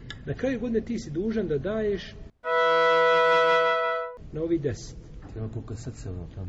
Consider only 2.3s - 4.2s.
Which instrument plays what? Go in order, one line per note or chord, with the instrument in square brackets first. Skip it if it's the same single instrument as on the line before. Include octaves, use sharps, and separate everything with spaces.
[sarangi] B4 [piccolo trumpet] E5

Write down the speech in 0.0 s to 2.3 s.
Na kraju godine ti si dužan da daješ